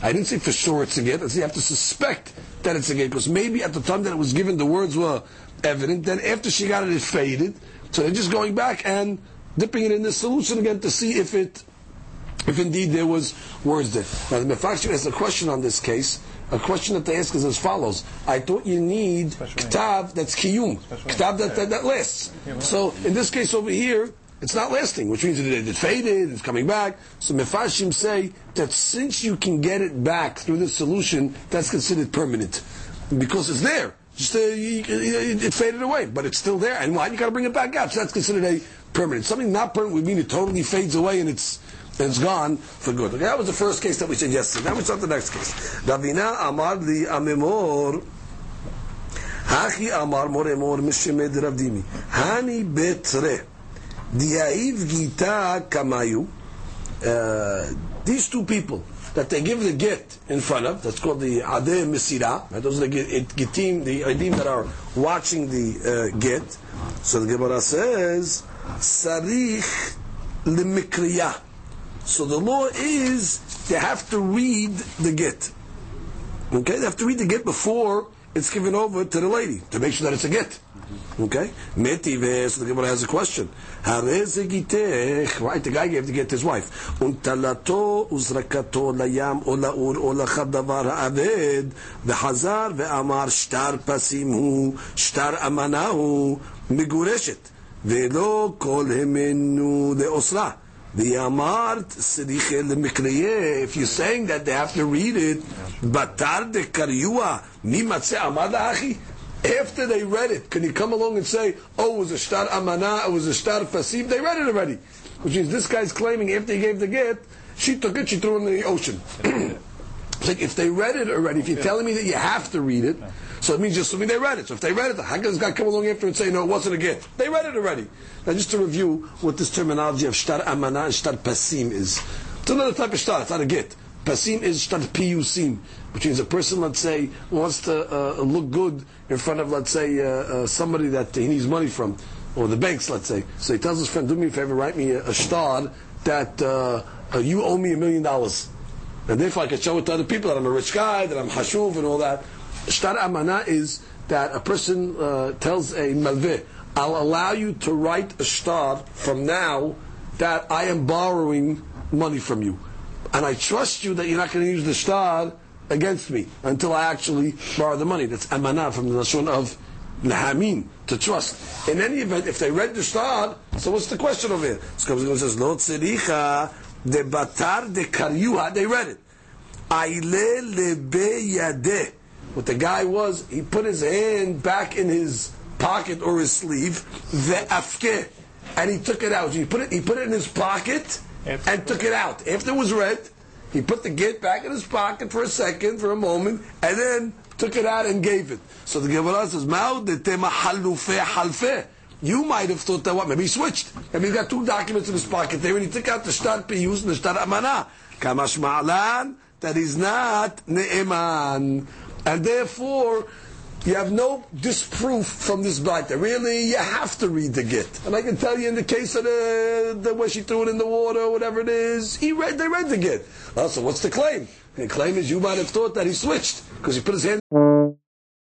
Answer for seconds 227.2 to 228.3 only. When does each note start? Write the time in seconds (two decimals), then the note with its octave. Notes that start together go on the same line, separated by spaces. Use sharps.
227.33 D3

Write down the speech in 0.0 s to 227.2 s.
I didn't say for sure it's a get. I said you have to suspect that it's a get. Because maybe at the time that it was given, the words were evident. Then after she got it, it faded. So they're just going back and dipping it in the solution again to see if it, if indeed there was words there. Now the Mefakshim has a question on this case. A question that they ask is as follows: I thought you need ktav that's kiyum, ktav that, that, that lasts. So in this case over here, it's not lasting, which means it, it faded, it's coming back. So Mefashim say that since you can get it back through the solution, that's considered permanent because it's there. Just uh, it, it faded away, but it's still there. And why you got to bring it back out? So that's considered a permanent. Something not permanent would mean it totally fades away and it's it's gone for good. Okay, that was the first case that we said yesterday. Now we start the next case. Ravina Amar li Amemor Hachi Amar Moremor Mishemed Ravdimi Hani Betre Diaiv Gita Kamayu These two people that they give the get in front of, that's called the Adeh Mesira, those are the Gittim, the Edim that are watching the uh, get, So the Gemara says, Sarich limikriya. So the law is they have to read the get. Okay, they have to read the get before it's given over to the lady to make sure that it's a get. Okay? Metive, so the Gemara has a question. Right, the guy gave the get to his wife. Untalato uzrakato layam o la'ur o lachad davar ha'aved v'hazar ve'amar shtar pasim hu shtar amana hu migureshet ve'lo kol hemenu de'osra amart sediche lemikriye. If you're saying that they have to read it, batar de karyua mi matze amada achi. After they read it, can you come along and say, "Oh, it was a shtar amana, it was a shtar pasim"? They read it already, which means this guy's claiming after he gave the get, she took it, she threw it in the ocean. Like if they read it already, if you're telling me that you have to read it, so it means just assuming they read it. So if they read it, how can this guy come along after and say, no, it wasn't a gift? They read it already. Now just to review what this terminology of shtar amana and shtar pasim is. It's another type of shtar, it's not a get. Pasim is shtar piyusim, which means a person, let's say, wants to uh, look good in front of, let's say, uh, uh, somebody that he needs money from, or the banks, let's say. So he tells his friend, do me a favor, write me a, a shtar that uh, uh, you owe me a million dollars. And therefore I can show it to other people that I'm a rich guy, that I'm hashuv and all that. Shtar amana is that a person uh, tells a malveh, I'll allow you to write a shtar from now that I am borrowing money from you. And I trust you that you're not going to use the shtar against me until I actually borrow the money. That's amana from the nashon of lahamin, to trust. In any event, if they read the shtar, so what's the question over here? So it says, the batar de karyuha, they read it. Aile lebe yadeh. What the guy was, he put his hand back in his pocket or his sleeve, the afke, and he took it out. He put it, he put it in his pocket and took it out. After it was read, he put the get back in his pocket for a second, for a moment, and then took it out and gave it. So the Gemara says, "Ma'u de tema halufe halfe." You might have thought that what? Maybe he switched. Maybe he got two documents in his pocket there and he took out the shtar piyus and the shtar amana. Kamash ma'alan, that is not ne'eman. And therefore, you have no disproof from this That Really, you have to read the get. And I can tell you in the case of the, the where she threw it in the water, whatever it is, he read, they read the get. Also, oh, what's the claim? The claim is you might have thought that he switched because he put his hand